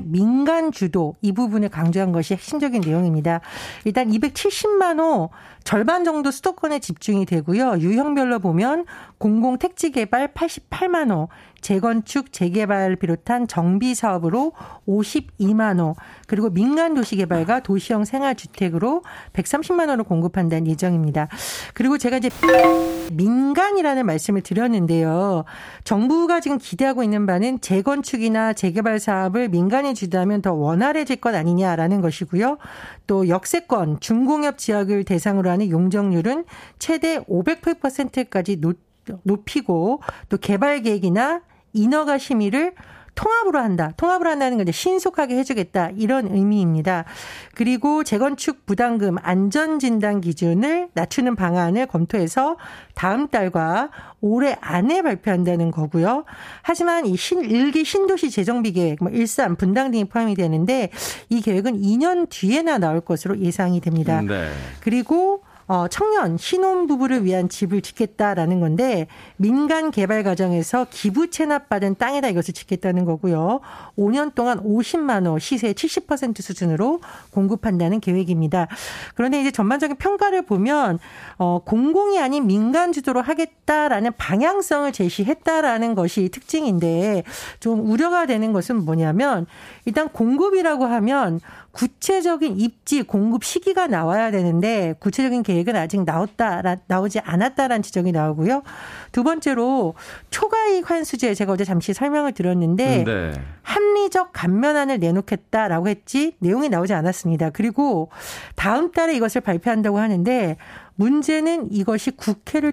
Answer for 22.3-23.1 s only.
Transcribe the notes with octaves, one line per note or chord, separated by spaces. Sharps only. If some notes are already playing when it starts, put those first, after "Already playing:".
E4
C5
F#5
F5
E4